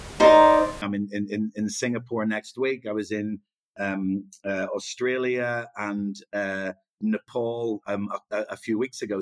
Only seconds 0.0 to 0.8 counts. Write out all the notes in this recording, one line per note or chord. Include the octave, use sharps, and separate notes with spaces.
D#4 A#4 C5 D5